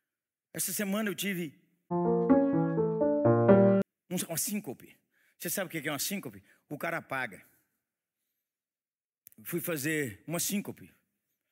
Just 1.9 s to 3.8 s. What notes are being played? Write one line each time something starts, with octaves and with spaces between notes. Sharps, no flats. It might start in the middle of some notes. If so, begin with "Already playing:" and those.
Already playing: F3
A#3
C#4
E3
A3
D4
A#2
G3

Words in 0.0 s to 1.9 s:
Essa semana eu tive